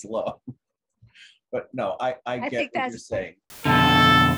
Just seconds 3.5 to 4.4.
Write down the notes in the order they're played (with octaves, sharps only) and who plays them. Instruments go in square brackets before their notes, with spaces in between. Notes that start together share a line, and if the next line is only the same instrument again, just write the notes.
[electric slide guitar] F2 B2 D3 [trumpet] A4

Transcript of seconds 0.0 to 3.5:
love. But no, I, I, I get what you're saying.